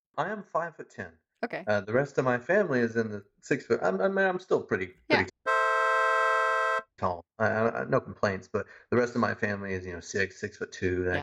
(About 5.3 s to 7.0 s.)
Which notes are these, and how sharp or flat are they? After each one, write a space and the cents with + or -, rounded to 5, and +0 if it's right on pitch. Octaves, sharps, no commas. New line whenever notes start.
A4 +25 C5 +0 E5 -30